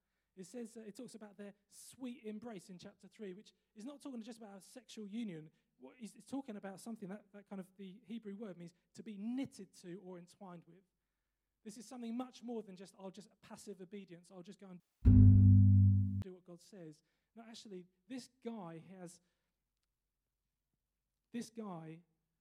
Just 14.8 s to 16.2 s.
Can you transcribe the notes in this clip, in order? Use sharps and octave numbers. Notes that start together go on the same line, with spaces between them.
G2 B3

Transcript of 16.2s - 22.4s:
do what God says. No, actually, this guy has, this guy